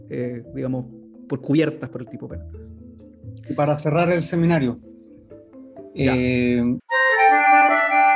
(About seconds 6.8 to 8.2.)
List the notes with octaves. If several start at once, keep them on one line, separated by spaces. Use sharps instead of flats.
C5 A#5
A4
G5
D4
G5
D4
D5
D4 E5
D4 G5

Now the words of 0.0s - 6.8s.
digamos, por cubiertas por el tipo penal. Y para cerrar el seminario, eh,